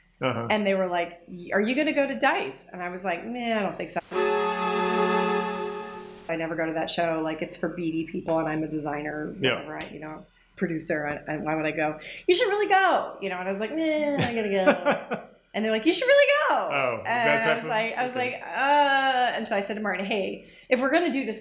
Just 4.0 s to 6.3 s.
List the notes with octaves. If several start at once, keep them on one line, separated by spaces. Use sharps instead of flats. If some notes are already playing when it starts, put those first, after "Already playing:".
F#3 A3 F#4 G#4 A5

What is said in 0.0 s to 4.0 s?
Uh-huh. and they were like are you going to go to dice? And i was like nah i don't think so.